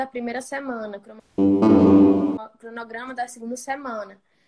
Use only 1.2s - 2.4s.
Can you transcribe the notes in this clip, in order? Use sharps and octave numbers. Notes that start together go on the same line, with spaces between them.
G2
A2
G2
F#2
G2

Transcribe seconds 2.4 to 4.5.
cronograma da segunda semana.